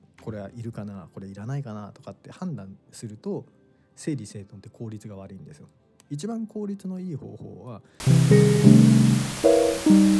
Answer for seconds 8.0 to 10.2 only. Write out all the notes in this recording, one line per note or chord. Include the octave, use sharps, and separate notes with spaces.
C3 E3
C3 D#3 G3 G#4 A#6 C#7
C3 D#3 G3 A3 D4
E4 A#4 B4 C#5 E5 F5
G3 D#4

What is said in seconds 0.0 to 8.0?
これはいるかなこれいらないかなとかって判断すると整理整頓って効率が悪いんですよ。一番効率のいい方法は